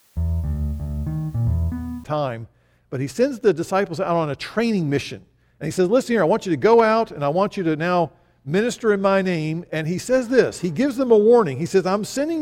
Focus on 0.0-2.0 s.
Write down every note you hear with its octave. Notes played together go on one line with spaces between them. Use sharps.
E2
D2
D2
D#3
A#2
E2
B3